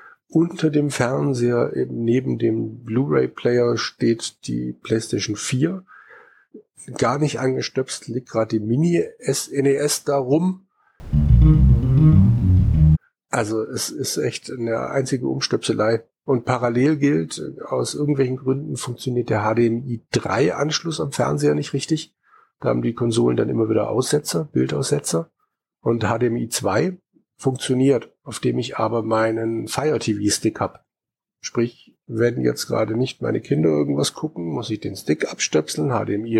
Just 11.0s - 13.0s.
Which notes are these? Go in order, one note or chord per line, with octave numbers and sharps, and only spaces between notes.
D2
A#1
D#3
C2
A#2
C3
D#3
G2
A#2
F#2
D1
D#2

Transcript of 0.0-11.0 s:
unter dem Fernseher eben neben dem Blu-ray-Player steht die PlayStation 4. Gar nicht angestöpst liegt gerade die Mini-NES e da rum.